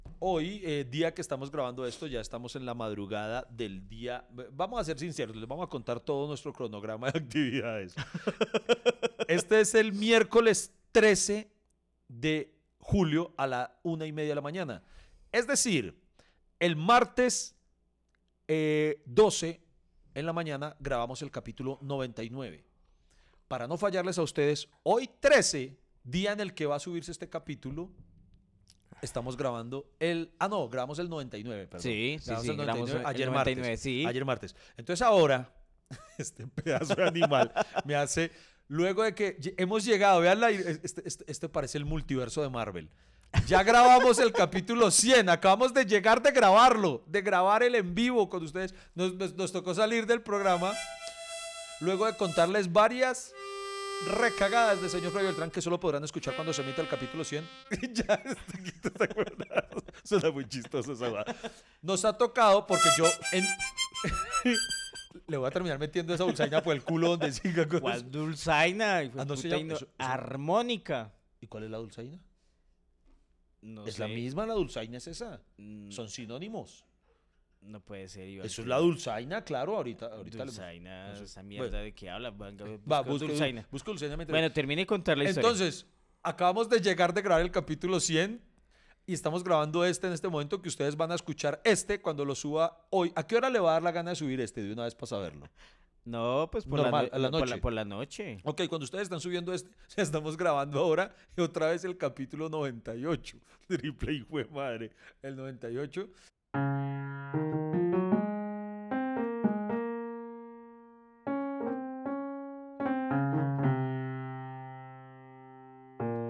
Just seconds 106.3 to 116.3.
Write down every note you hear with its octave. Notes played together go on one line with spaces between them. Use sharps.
C#3
D#3
D#3
F3
F#3
G#3
C4
A#3
G#3
A#3
C#4
A#3
C4
C#4
C#4
C4
C#3
D#3
C#3
C#3
C3
A#2